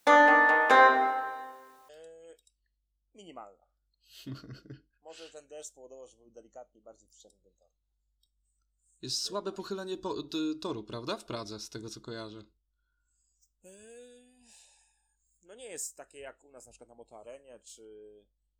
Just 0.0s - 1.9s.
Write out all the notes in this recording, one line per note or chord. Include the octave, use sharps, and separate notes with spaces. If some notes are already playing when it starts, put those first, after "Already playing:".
B3 D4
D#3
D#3
C3 C4